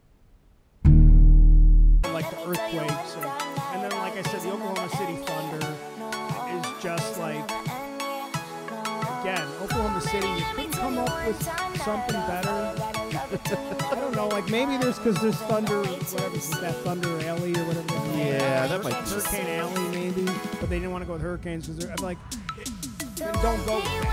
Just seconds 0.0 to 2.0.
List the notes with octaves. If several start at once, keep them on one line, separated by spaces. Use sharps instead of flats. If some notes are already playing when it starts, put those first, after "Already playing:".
D#1 D#3